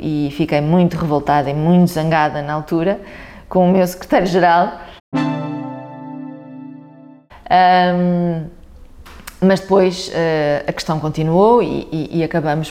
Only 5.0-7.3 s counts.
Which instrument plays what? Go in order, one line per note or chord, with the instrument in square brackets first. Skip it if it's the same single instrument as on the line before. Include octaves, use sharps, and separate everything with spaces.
[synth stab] C3 D#3 C4 D4 E5 A5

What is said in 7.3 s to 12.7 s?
Um, mas depois uh, a questão continuou e, e, e acabamos